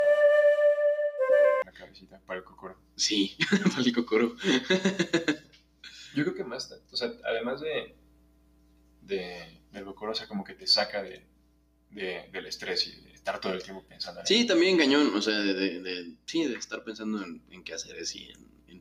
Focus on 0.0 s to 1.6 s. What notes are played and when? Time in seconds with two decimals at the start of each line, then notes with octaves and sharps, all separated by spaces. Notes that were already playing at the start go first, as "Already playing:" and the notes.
Already playing: D5
1.19 C5
1.31 D5
1.44 C5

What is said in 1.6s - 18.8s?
la cabecita, para el cocoro. Sí, para el cocoro. Yo creo que más, o sea, además de, de del cocoro, o sea, como que te saca de, de- del estrés y de estar todo el tiempo pensando en Sí, también cañón, o sea, de, de- de- sí, de estar pensando en, en qué hacer y en, en